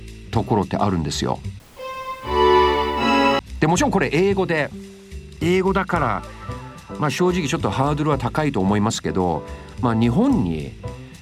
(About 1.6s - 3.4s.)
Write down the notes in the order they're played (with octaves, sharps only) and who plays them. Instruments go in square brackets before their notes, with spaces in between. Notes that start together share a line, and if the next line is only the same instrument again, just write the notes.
[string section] C5
D2 F#4 A4 D5 B5
C#3 A#3 C#4 G#4 B5 E6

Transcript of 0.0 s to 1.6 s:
ところってあるんですよ。